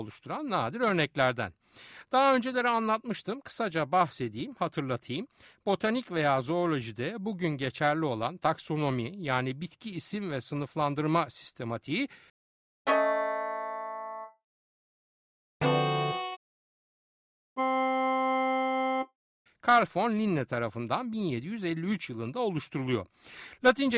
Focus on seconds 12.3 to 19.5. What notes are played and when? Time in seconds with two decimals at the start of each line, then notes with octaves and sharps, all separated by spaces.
12.87 A3 C#4 C#5 D#5
15.61 D3 F3 C4 F#4 B4 E5
17.58 C4 C6